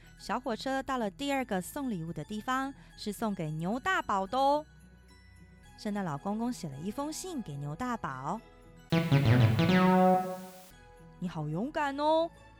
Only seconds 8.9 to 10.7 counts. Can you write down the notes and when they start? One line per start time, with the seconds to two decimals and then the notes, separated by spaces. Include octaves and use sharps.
8.92 E3
9.12 C#3
9.25 A2
9.30 B2
9.40 A2
9.59 E3
9.69 F#3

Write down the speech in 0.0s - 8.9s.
小火车到了第二个送礼物的地方，是送给牛大宝的哦。圣诞老公公写了一封信给牛大宝